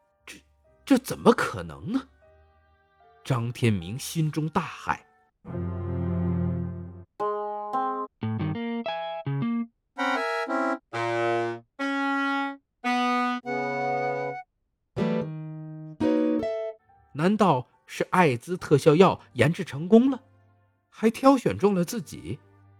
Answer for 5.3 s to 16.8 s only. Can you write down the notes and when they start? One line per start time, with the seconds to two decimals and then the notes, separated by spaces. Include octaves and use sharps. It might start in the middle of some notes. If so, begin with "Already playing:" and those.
5.46 F#2 C3 F3
7.20 G#3
7.73 C4
8.23 A2
8.39 G2 D#3
8.55 A#3
8.86 E5 G#5
9.26 C#3
9.42 A#3
9.98 C4 C#4 F#5 G5 A#5 B5
10.16 A#4 E5 G#5
10.48 C4 C#4 E4
10.94 A#2
11.80 C#4
12.85 B3
13.45 C#3 B3 F#5
14.97 E3 F#3 G3 A3 G4 B4
15.21 D#3
16.00 A#3 D#4 F#4 B4 C#5
16.39 A4 E5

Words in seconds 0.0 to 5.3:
这这怎么可能呢？张天明心中大骇，